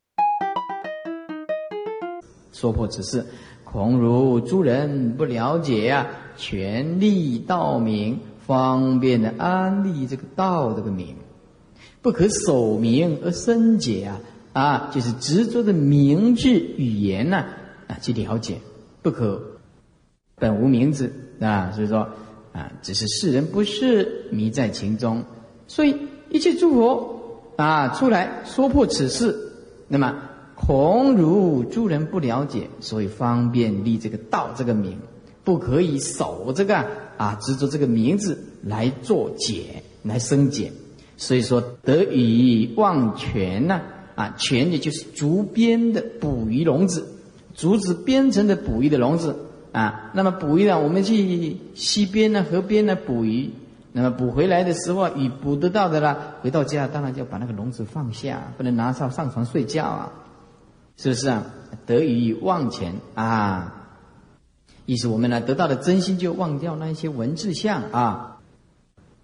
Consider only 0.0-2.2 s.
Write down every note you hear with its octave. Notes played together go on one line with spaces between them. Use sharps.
G#5
G4
B5
G4
D#5
E4
D#4
D#5
G#4
A4
F4